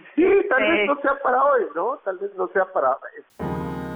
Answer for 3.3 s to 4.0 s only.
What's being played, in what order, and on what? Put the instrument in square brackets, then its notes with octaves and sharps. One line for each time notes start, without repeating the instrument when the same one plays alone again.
[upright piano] D#2 C#3 F3 C4 [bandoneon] G#3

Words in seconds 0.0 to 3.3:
Sí, tal vez eh, no sea para hoy, ¿no? Tal vez no sea para,